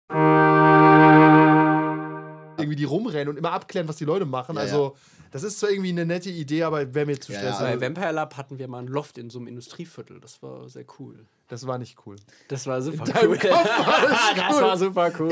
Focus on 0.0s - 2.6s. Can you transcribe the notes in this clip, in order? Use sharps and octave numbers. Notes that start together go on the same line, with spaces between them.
D#3 G4